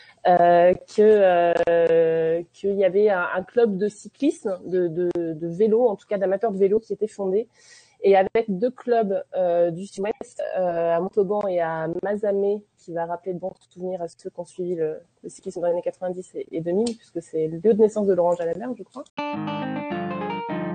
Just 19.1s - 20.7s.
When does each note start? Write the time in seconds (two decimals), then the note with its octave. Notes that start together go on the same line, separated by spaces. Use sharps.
19.18 D4
19.33 G#2 D#3
19.47 D4
19.62 C4
19.76 D4
19.90 G2 D3 F3 F4
20.11 C5
20.21 G#4
20.30 A#4
20.49 G2 D3 F3 D#4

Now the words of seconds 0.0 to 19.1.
euh, que qu'il y avait un, un, club de cyclisme, de, de, de vélo, en tout cas d'amateurs de vélo, qui était fondé et avec deux clubs euh, du sud-ouest, euh, à Montauban et à Mazamet, qui va rappeler de bons souvenirs à ceux qui ont suivi le, le cyclisme dans les années 90 et, et 2000, puisque c'est le lieu de naissance de Laurent Jalabert, je crois,